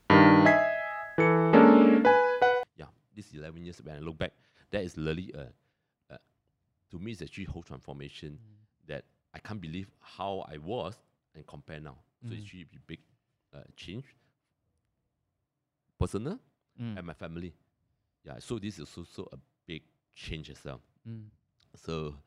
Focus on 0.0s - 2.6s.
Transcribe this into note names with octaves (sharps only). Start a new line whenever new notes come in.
G2 D#3
D#5 E5 G#5 G#6 B6 C7
E3 A4 C#7
G#3 A#3 C#4 D4 A4
B4 G#5
B4 F#5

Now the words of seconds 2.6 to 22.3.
Yeah, this 11 years when I look back, that is really a to me it's actually whole transformation that I can't believe how I was and compare now. So it's really a big uh, change, personal and my family. Yeah, so this is also a big change as well. So,